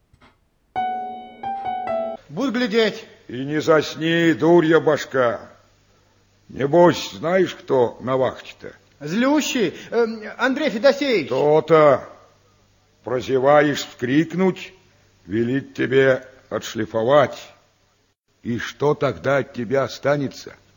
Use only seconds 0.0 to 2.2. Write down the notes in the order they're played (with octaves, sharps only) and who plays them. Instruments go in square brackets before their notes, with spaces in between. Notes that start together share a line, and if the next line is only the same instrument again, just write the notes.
[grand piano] F#5
G5
F#5
E5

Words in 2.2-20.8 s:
Буду глядеть. И не засни, дурья башка. Небось, знаешь, кто на вахте-то? Злющий. Э, Андрей Федосеевич. То-то. Прозеваешь вскрикнуть, велит тебе отшлифовать. И что тогда от тебя останется?